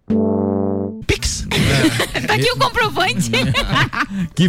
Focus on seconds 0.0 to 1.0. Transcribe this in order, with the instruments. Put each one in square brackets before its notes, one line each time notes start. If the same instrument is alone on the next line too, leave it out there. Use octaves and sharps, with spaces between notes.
[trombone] G2 [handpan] A3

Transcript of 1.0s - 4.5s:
Pix? Tá aqui o comprovante. Que